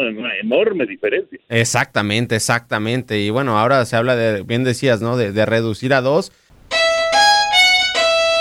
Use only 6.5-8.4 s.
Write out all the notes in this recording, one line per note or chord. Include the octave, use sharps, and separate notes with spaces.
E5
G#5
F#5
E5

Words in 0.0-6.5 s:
Una enorme diferencia. Exactamente, exactamente. Y bueno, ahora se habla de, bien decías, ¿no? De, reducir a dos.